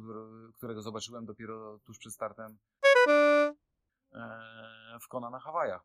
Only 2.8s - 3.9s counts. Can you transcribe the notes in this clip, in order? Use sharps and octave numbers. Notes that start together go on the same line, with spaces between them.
C#5
B4
D4